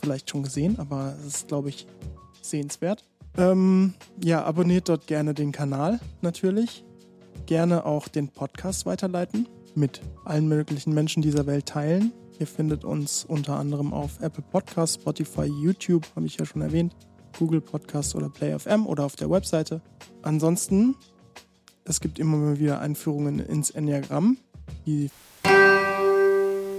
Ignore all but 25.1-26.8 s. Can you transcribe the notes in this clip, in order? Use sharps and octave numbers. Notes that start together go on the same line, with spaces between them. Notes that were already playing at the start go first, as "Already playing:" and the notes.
G3 G4